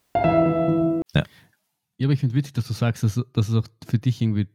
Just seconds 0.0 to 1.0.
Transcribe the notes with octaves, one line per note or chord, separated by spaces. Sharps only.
F5
E3 E5
E3
E3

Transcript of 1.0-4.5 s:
Ja. Ja, aber ich finde witzig, dass du sagst, dass, dass, es auch für dich irgendwie